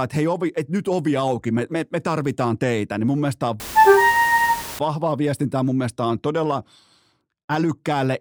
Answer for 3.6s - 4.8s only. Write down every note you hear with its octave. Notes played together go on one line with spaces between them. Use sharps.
A5
G4
A#5